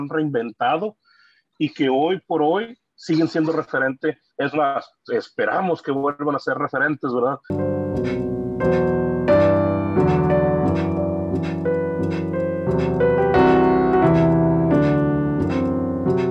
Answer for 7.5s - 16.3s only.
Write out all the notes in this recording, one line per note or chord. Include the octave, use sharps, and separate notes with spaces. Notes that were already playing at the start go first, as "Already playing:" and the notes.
Already playing: G2 D3 F#3
C5
C2 B2 F#3
E2 B2 F#3 C5
G2 E3 D5
E2 D3 F#3
D5
F#2 E3
D5
F#2 E3
B4
F#2 E3
C5
E2 C3 F#3
B4
G4
C2 C3 E3 F#4
F#4
E2 C3 E3 E4
D2 D3 F#3 D4
F#2 E3
C4
C3 F#3